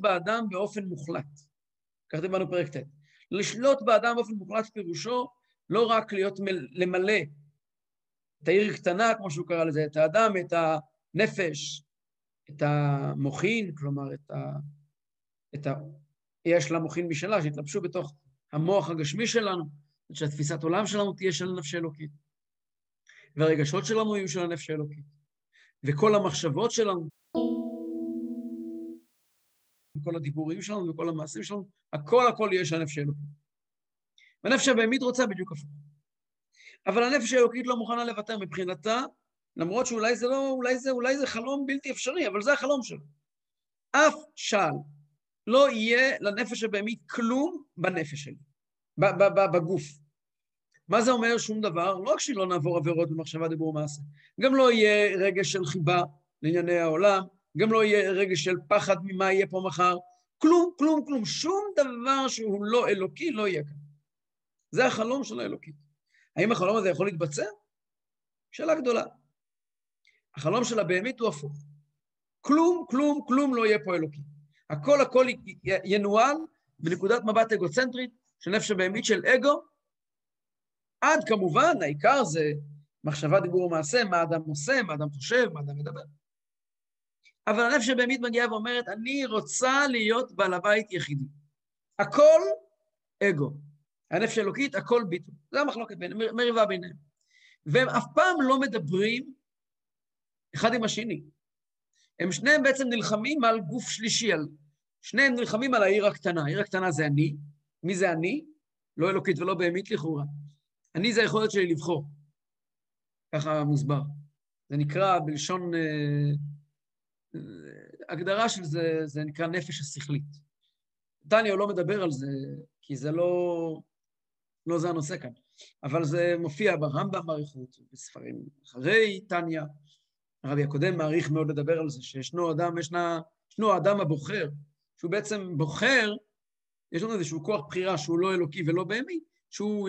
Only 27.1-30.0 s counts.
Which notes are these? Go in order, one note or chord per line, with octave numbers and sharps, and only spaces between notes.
A#3 B3 E4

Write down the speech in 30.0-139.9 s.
וכל הדיבורים שלנו, וכל המעשים שלנו, הכל הכל יהיה של הנפש האלוקית. והנפש הבהמית רוצה בדיוק הפוך. אבל הנפש האלוקית לא מוכנה לוותר מבחינתה, למרות שאולי זה לא, אולי זה, אולי זה חלום בלתי אפשרי, אבל זה החלום שלו. אף שעל לא יהיה לנפש הבהמית כלום בנפש שלי, בגוף. מה זה אומר? שום דבר. לא רק שלא נעבור עבירות במחשבה, דיבור ומעשה, גם לא יהיה רגש של חיבה לענייני העולם, גם לא יהיה רגש של פחד ממה יהיה פה מחר. כלום, כלום, כלום. שום דבר שהוא לא אלוקי לא יהיה כאן. זה החלום של האלוקית. האם החלום הזה יכול להתבצע? שאלה גדולה. החלום של הבהמית הוא הפוך. כלום, כלום, כלום לא יהיה פה אלוקי. הכל הכל ינוהל בנקודת מבט אגוצנטרית של נפש הבהמית של אגו, עד כמובן, העיקר זה מחשבה, דיבור ומעשה, מה אדם עושה, מה אדם חושב, מה אדם מדבר. אבל הנפש הבהמית מגיעה ואומרת, אני רוצה להיות בעל הבית יחידי. הכל אגו. הנפש האלוקית, הכל ביטול. זו המחלוקת ביניהם, מריבה ביניהם. והם אף פעם לא מדברים אחד עם השני. הם שניהם בעצם נלחמים על גוף שלישי, על... שניהם נלחמים על העיר הקטנה. העיר הקטנה זה אני. מי זה אני? לא אלוקית ולא בהמית לכאורה. אני זה היכולת שלי לבחור. ככה מוסבר. זה נקרא בלשון, אה, הגדרה של זה, זה נקרא נפש השכלית. טניה לא מדבר על זה, כי זה לא, לא זה הנושא כאן, אבל זה מופיע ברמב"ם באריכות, בספרים אחרי טניה. הרבי הקודם מעריך מאוד לדבר על זה, שישנו אדם, ישנה, ישנו האדם הבוחר, שהוא בעצם בוחר, יש לנו איזשהו כוח בחירה שהוא לא אלוקי ולא בהמי, שהוא